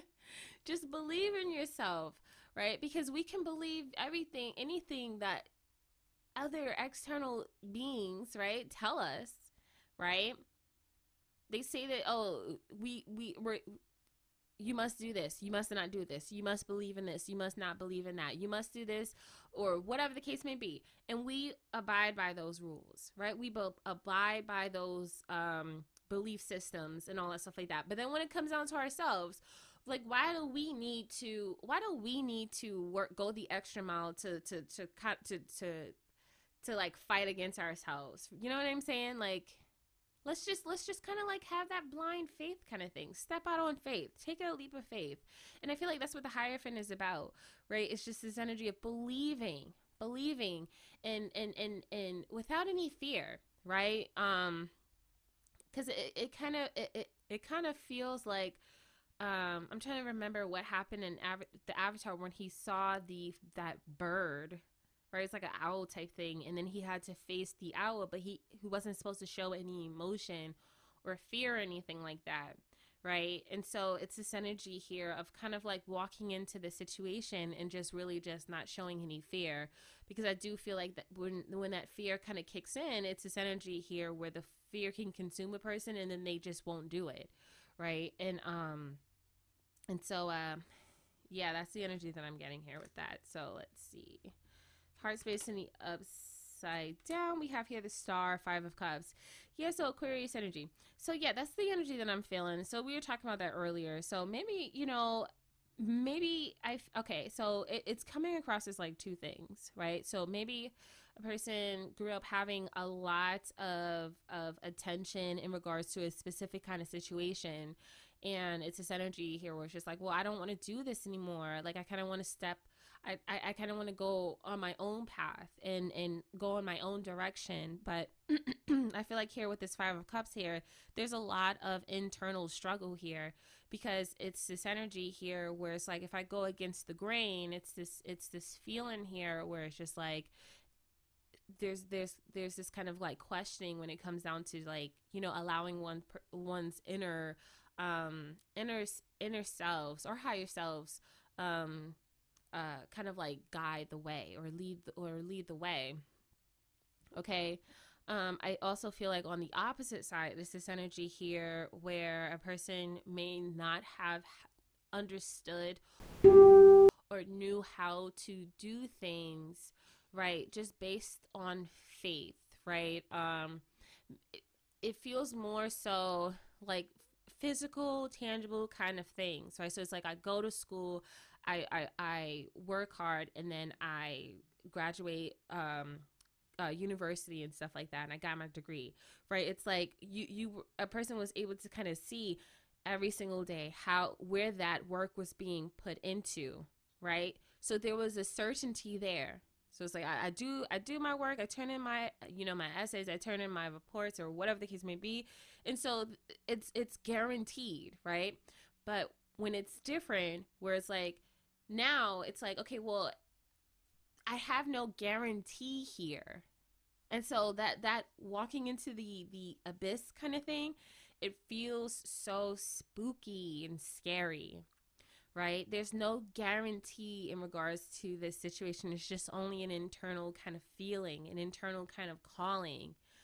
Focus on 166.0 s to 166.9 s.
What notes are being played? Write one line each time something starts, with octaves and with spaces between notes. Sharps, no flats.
G4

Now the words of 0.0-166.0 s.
just believe in yourself, right? Because we can believe everything, anything that other external beings, right, tell us, right? They say that oh, we we we're you must do this you must not do this you must believe in this you must not believe in that you must do this or whatever the case may be. And we abide by those rules right? We both abide by those um belief systems and all that stuff like that. But then when it comes down to ourselves like why do we need to why do we need to work go the extra mile to to to to to to like fight against ourselves. You know what i'm saying? Like let's just let's just kind of like have that blind faith kind of thing. Step out on faith. Take a leap of faith. And i feel like that's what the hierophant is about right? It's just this energy of believing believing and and and and without any fear right? Um because it, it kind of it, it, it kind of feels like um i'm trying to remember what happened in Av- the avatar when he saw the that bird right? It's like an owl type thing. And then he had to face the owl, but he, he wasn't supposed to show any emotion or fear or anything like that, right? And so it's this energy here of kind of like walking into the situation and just really just not showing any fear. Because I do feel like that when when that fear kind of kicks in, it's this energy here where the fear can consume a person and then they just won't do it, right? And um and so uh yeah, that's the energy that I'm getting here with that. So let's see. Heart space in the upside down. We have here the star, five of cups. Yeah, so Aquarius energy. So yeah, that's the energy that I'm feeling. So we were talking about that earlier. So maybe, you know, maybe I, okay, so it, it's coming across as like two things, right? So maybe a person grew up having a lot of, of attention in regards to a specific kind of situation. And it's this energy here where it's just like, well, I don't want to do this anymore. Like, I kind of want to step I, I, I kind of want to go on my own path and, and go in my own direction. But I feel like here with this Five of Cups here, there's a lot of internal struggle here because it's this energy here where it's like if I go against the grain, it's this it's this feeling here where it's just like there's there's there's this kind of like questioning when it comes down to like you know allowing one one's inner um inner inner selves or higher selves um uh, kind of like guide the way or lead or lead the way. Okay. Um, I also feel like on the opposite side, there's this energy here where a person may not have understood